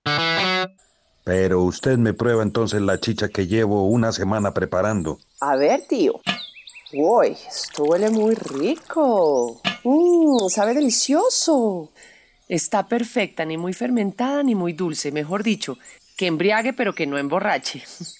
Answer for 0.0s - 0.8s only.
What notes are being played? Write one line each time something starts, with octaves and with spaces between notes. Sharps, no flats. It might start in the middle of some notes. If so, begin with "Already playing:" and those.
D3
E3
G3
F#3